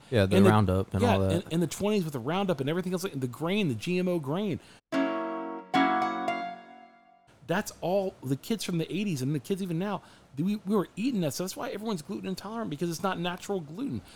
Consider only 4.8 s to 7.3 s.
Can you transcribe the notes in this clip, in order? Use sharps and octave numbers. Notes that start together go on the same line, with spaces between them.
F#3 A#3 C#4 E4
F#3 A#3 C#4 E4 F#5
F#5
F5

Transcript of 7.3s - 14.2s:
That's all the kids from the 80s and the kids even now. We, we were eating that. So that's why everyone's gluten intolerant because it's not natural gluten.